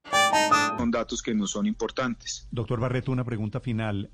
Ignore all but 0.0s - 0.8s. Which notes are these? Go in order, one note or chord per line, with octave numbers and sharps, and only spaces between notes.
D5 G5
D#4 A5
D4 D#6